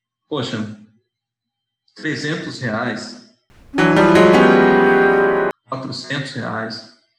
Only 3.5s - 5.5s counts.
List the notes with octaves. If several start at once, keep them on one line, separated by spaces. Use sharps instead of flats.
C#4
E3 F#3 D4
F3 G3 D#4
E4
F#3 G#3 F4
B3 C#4 G4